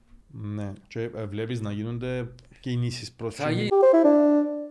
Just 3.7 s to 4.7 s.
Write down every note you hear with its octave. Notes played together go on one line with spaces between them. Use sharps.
G4
C5
E4
D4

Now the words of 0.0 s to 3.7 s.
Ναι. Και ε, βλέπεις να γίνονται κινήσεις προς Θα την γίνει.